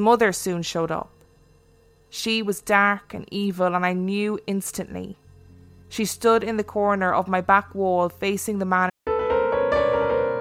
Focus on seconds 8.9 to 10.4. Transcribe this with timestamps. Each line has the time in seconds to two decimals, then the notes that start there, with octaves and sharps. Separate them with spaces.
9.07 A4 B4
9.19 B4
9.30 A#4 C5
9.52 B4 C#5
9.72 D5
9.76 B4 C#5
9.93 A#4
10.01 B4
10.09 A#4 C5